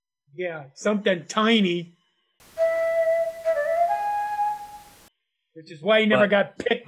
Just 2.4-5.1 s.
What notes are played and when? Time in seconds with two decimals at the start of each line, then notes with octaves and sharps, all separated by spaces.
2.58 E5
3.45 E5
3.55 D5
3.66 E5
3.77 F5
3.88 G#5